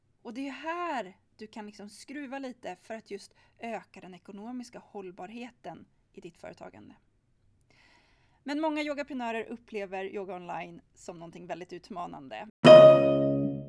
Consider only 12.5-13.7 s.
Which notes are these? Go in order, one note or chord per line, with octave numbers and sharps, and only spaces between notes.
C#2 D#5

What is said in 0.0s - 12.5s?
Och det är här du kan liksom skruva lite för att just öka den ekonomiska hållbarheten i ditt företagande. Men många yogaprenörer upplever yoga online som någonting väldigt utmanande.